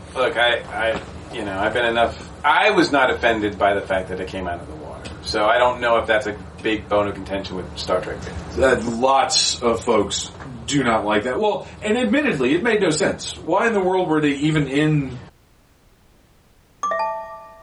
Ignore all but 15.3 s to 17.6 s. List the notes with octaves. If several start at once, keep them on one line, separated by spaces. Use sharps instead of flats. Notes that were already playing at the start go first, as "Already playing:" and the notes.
D6
E5
A5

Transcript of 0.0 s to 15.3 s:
Look, I, I, you know, I've been enough. I was not offended by the fact that it came out of the water. So I don't know if that's a big bone of contention with Star Trek fans. That lots of folks do not like that. Well, and admittedly, it made no sense. Why in the world were they even in?